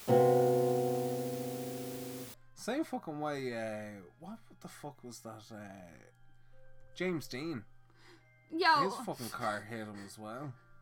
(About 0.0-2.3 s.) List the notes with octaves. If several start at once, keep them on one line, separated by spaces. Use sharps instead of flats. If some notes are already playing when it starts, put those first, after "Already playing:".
G#2 C3 A#3 B3 F#4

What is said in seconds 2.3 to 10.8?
Same fucking way. Uh, what the fuck was that? Uh, James Dean. Yo, His fucking car hit him as well.